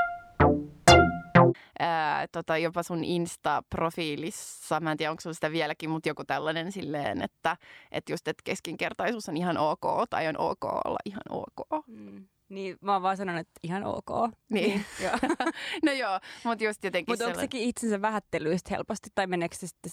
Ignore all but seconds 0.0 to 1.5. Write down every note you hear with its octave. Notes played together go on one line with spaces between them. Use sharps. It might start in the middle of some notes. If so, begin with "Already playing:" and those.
Already playing: F5
F2 D3 F3
E2 C3 F3 F5
C3 F3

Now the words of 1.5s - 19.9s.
ää, tota, jopa sun Insta-profiilissa, mä en tiedä onko sulla sitä vieläkin, mutta joku tällainen silleen, että, että just, että keskinkertaisuus on ihan ok tai on ok olla ihan ok. Mm. Niin, mä oon vaan sanonut, että ihan ok. Niin. niin joo. no joo, mutta just jotenkin Mutta onko sekin itsensä vähättelyistä helposti, tai meneekö se sitten...